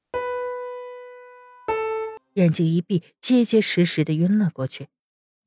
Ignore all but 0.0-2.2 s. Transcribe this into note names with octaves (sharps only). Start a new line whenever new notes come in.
B4
A4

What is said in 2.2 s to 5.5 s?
眼睛一闭，结结实实的晕了过去。